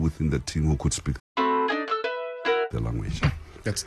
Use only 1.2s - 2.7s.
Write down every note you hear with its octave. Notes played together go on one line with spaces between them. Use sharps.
A3 C4 F#4 B5
D4 D#4 G#4
A4 E6 F#6
B4 E5
E4 F#4 A#4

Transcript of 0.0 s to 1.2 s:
within the team who could speak